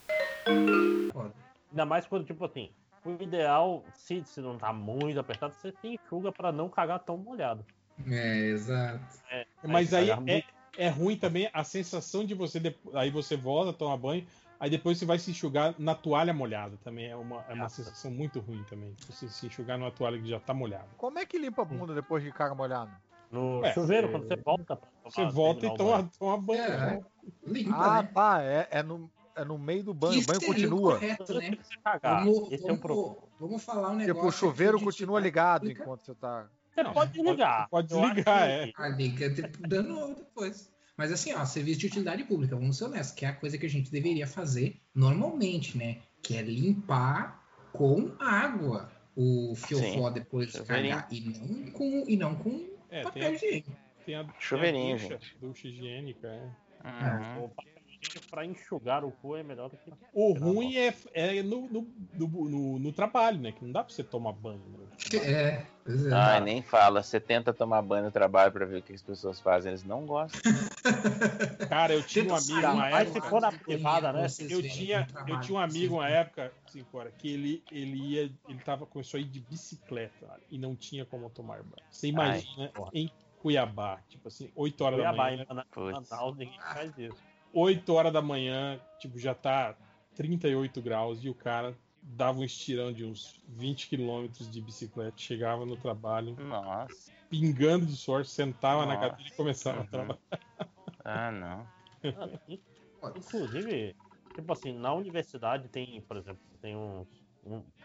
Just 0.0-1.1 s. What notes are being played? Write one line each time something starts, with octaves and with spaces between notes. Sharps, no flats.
D#5
C#5
G#3 D#4 A#4
G#4
F4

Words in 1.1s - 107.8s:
É foda. Ainda mais quando, tipo assim, o ideal, se, se não tá muito apertado, você se enxuga pra não cagar tão molhado. É, exato. É, Mas aí cagar é, muito- é ruim também a sensação de você. Aí você volta, toma banho, aí depois você vai se enxugar na toalha molhada. Também é uma, é uma sensação muito ruim também. Você se enxugar numa toalha que já tá molhada. Como é que limpa a bunda depois de caga molhado? No É, chuveiro, é, quando você volta. pra tomar- Você volta e toma, banho. toma banho. É, né? Limpa, Ah, né? tá. É, é, no, é no meio do banho. Isso o banho o continua. correto, né? Vamos, Esse é o vamos- problema. vamos falar um negócio. Tipo, o chuveiro continua atividade ligado pública. enquanto você tá. Você pode desligar. Pode desligar, que- é. Ah, liga tipo, dando depois. Mas assim, ó, serviço de utilidade pública, vamos ser honestos, que é a coisa que a gente deveria fazer normalmente, né? Que é limpar com água o fiofó Sim, depois de cagar. E não com, e não com É, tem papel a, higiênico. tem a, Chuveirinho, tem a ducha, gente. ducha higiênica, é. Uhum. Pra enxugar o cu é melhor do que. O ruim é, é no, no, no, no- no trabalho, né? Que não dá pra você tomar banho. Né? É, pois é. Ai, nem fala. Você tenta tomar banho no trabalho pra ver o que as pessoas fazem, eles não gostam. Cara, eu tinha um amigo uma época. se for na privada, né? Eu tinha, eu tinha um amigo uma época, assim, fora, que ele, ele ia, ele tava, começou a ir de bicicleta e não tinha como tomar banho. Você imagina porra. em Cuiabá, tipo assim, 8 horas Cuiabá, da manhã. Manaus, ninguém faz isso. 8 horas da manhã, tipo, já tá 38 graus e o cara dava um estirão de uns 20 quilômetros de bicicleta, chegava no trabalho, Nossa. pingando de suor, sentava na Nossa. cadeira e começava a Uhum. trabalhar. Ah, não. Inclusive, tipo assim, na universidade tem, por exemplo, tem uns. um-